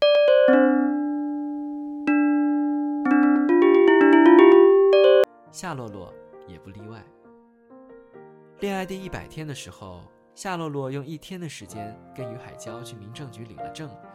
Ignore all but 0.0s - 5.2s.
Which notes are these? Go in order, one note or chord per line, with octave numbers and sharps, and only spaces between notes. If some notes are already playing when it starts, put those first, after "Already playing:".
D5
D5
C5
C4
D4
D4
C4
D4
D4
D4
F4
G4
G4
E4
D4
E4
F4
G4
G4
D5
C5